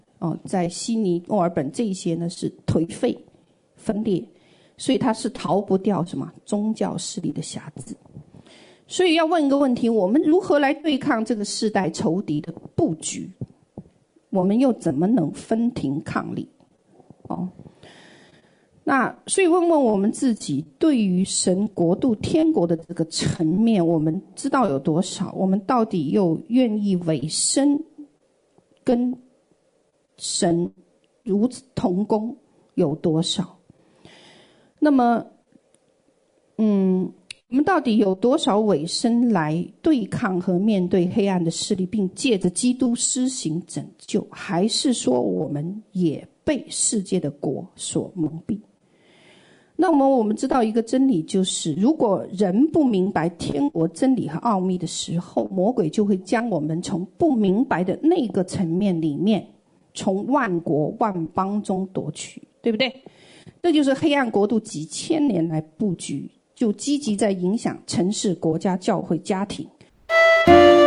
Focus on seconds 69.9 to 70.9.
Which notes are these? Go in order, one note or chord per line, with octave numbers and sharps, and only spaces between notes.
E5
D4 F4 D5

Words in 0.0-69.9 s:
哦，在悉尼、墨尔本这些呢是颓废、分裂。所以他是逃不掉什么宗教势力的辖制，所以要问一个问题：我们如何来对抗这个世代仇敌的布局？我们又怎么能分庭抗礼？哦，那所以问问我们自己，对于神国度、天国的这个层面，我们知道有多少？我们到底又愿意委身跟神如此同工有多少？那么，嗯，我们到底有多少委身来对抗和面对黑暗的势力，并借着基督施行拯救？还是说我们也被世界的国所蒙蔽？那么我们知道一个真理，就是如果人不明白天国真理和奥秘的时候，魔鬼就会将我们从不明白的那个层面里面，从万国万邦中夺取，对不对？这就是黑暗国度几千年来布局，就积极在影响城市、国家、教会、家庭，